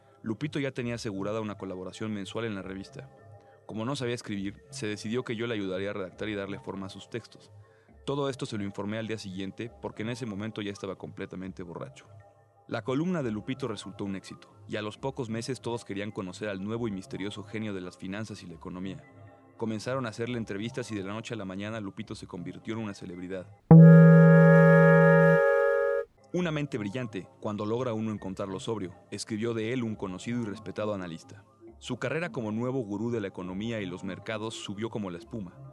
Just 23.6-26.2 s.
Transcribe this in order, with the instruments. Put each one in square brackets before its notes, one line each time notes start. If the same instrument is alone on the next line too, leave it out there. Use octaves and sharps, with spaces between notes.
[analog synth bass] E3 [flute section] G#4 A#4 C#5